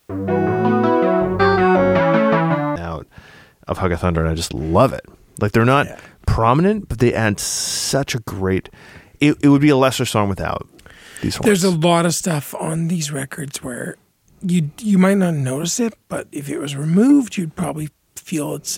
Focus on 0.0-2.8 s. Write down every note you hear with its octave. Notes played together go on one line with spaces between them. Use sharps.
G2
E3 F#4
A2
B3
E4
F#3
G1
F#3 G4
F#3 F#4
G1 C#4
E3
A3
E3
D3 D4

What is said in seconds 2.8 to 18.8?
out of Hug of Thunder, and I just love it. Like they're not prominent, but they add such a great. It, it would be a lesser song without these horns. There's a lot of stuff on these records where you you might not notice it, but if it was removed, you'd probably feel it's